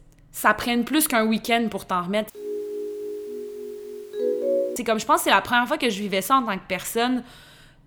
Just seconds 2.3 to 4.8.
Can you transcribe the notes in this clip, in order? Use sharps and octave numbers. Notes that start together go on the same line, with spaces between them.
B3 D#4 F#4 G#4
B3 F#4
G#4
B3 D#4 F#4 B4
C#5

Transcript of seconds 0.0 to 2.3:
ça prenne plus qu'un week-end pour t'en remettre.